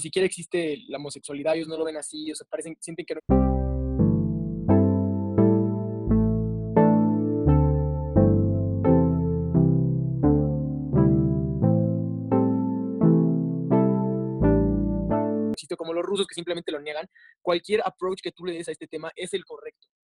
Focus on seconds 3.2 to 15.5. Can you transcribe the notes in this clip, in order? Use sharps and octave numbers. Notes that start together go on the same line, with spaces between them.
C2 C3 G3 C4 G4
G1 G2 E3 A3
G2 G3 C4 E4 A4
A2 G3 E4 A4
A1 A2 A3
A2 E3 A3 D4 A4
D2 D3 C4 A4
G1 G2 E3 A3 C4
E2 C3 E3 C4 A4
C2 C3 E3
D2 D3 C4
D2 C3 G3 E4
A2 E3 C4
A2 G3 C4 A4
C3 E3 A3
C3 G3 E4 A4
A1 A2 E3 G3 D4
A2 A3 D4 A4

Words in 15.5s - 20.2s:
existe, como los rusos que simplemente lo niegan. Cualquier approach que tú le des a este tema es el correcto.